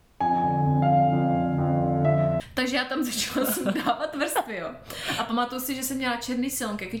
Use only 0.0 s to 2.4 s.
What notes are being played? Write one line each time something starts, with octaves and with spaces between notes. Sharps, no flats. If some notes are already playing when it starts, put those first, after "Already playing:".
F2 G#5
D3
F2
F5
D3
F2
D3
F2
D3
F2 E5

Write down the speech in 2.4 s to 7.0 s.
Takže já tam začala sundávat vrstvy, jo. A pamatuju si, že jsem měla černý silonky, jaký